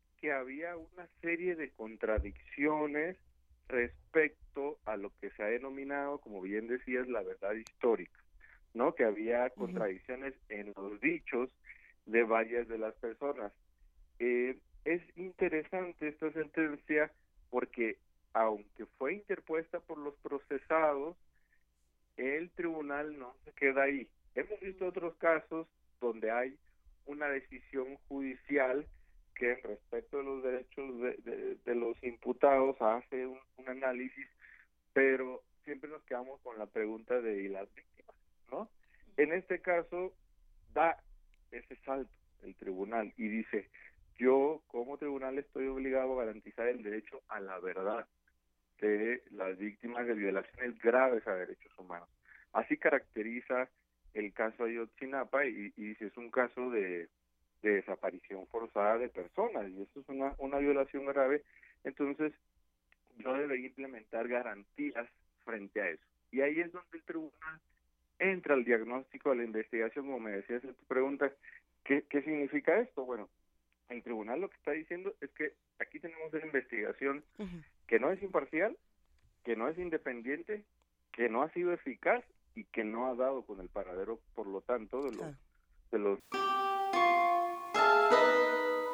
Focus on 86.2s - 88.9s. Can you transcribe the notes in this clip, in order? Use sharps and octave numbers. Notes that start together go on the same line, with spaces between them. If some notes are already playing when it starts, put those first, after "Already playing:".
G4 D6
F4 C#6
G#4 E5 F5 A5
D#4 B4 D#5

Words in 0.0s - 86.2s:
que había una serie de contradicciones respecto a lo que se ha denominado, como bien decías, la verdad histórica, ¿no? Que había contradicciones en los dichos de varias de las personas. Eh, es interesante esta sentencia porque aunque fue interpuesta por los procesados, el tribunal no se queda ahí. Hemos visto otros casos donde hay una decisión judicial que respecto de los derechos de, de, los imputados hace un, un, análisis, pero siempre nos quedamos con la pregunta de ¿y las víctimas? ¿No? En este caso da ese salto el tribunal y dice yo como tribunal estoy obligado a garantizar el derecho a la verdad de las víctimas de violaciones graves a derechos humanos. Así caracteriza el caso Ayotzinapa y, y dice es un caso de, de, desaparición forzada de personas y esto es una, una violación grave, entonces yo debería implementar garantías frente a eso. Y ahí es donde el tribunal entra al diagnóstico, a la investigación, como me decías en tu pregunta, ¿qué, qué significa esto? Bueno, el tribunal lo que está diciendo es que aquí tenemos una investigación uh -huh. que no es imparcial, que no es independiente, que no ha sido eficaz y que no ha dado con el paradero, por lo tanto, de los, claro. de los